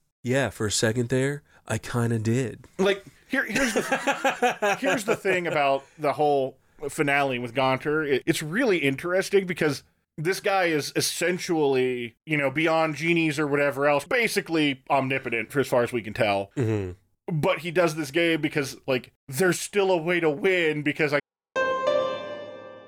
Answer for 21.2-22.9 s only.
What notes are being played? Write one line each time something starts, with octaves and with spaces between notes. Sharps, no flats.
C5
D5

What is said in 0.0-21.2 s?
yeah for a second there i kind of did Like, here, here's the here's the thing about the whole finale with Gaunter. It- it's really interesting because this guy is essentially, you know, beyond genies or whatever else, basically omnipotent for as far as we can tell. hmm But he does this game because, like, there's still a way to win because I